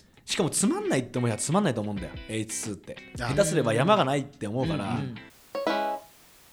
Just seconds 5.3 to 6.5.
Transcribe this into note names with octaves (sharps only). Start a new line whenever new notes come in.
C#5
G#3 C#4 E4 B4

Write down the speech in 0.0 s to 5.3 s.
しかもつまんないって思いはつまんないと思うんだよ。H2 って。あ下手すれば山がないって思うから、うんうん。